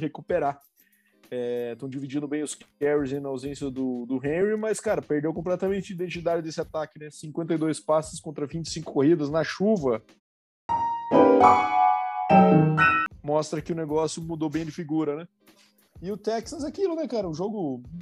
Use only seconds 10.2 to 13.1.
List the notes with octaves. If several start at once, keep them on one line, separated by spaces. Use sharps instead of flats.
A#5
A#3 C#4 D#4 G4 A#4 B4
F#5 G#5 B5 C#6 D6
F#3 A4 D#5 G5 E7
D#3
E6 F#6 A#6 D#7 E7